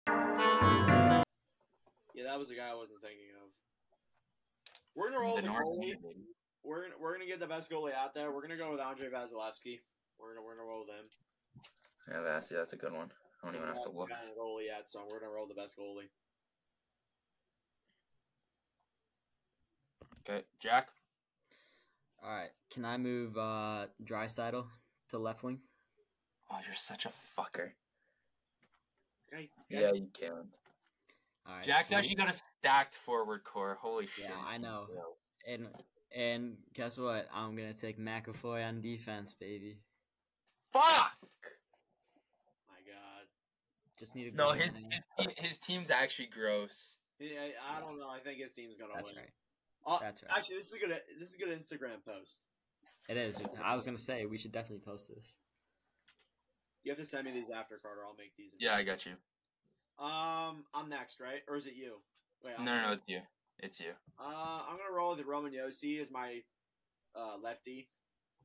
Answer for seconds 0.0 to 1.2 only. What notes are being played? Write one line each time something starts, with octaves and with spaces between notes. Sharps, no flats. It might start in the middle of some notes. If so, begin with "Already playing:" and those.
G#3 A#3 D4
A3 B4 A5
G2 A#2 A3 E4 C5
B2 D#3 F3 D4 F5
B3 E4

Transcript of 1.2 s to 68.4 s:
Yeah, that was a guy I wasn't thinking of. We're gonna roll The the goalie. We're gonna we're gonna get the best goalie out there. We're gonna go with Andrei Vasilevskiy. We're gonna we're gonna roll with him. Yeah, that's yeah, that's a good one. I don't even have to Best look. guy in the goalie yet, so we're gonna roll the best goalie. Okay, Jack. All right, can I move uh Draisaitl to left wing? Oh, you're such a fucker. Guy, Yeah, you can. All right, Jack's sweet. actually got a stacked forward core. Holy shit. Yeah, I know. real. and and guess what? I'm gonna take McAvoy on defense, baby. Fuck. My God. Just need a No, his his, his team's actually gross. Yeah, I don't know. I think his team's gonna That's win. right. Uh, That's right. Actually, this is a good. This is a good Instagram post. It is. I was gonna say we should definitely post this. You have to send me these after Carter. I'll make these. Yeah, I got you. Um, I'm next, right? Or is it you? Wait, No, no, no, it's you. It's you. Uh, I'm gonna roll with Roman Josi as my uh, lefty.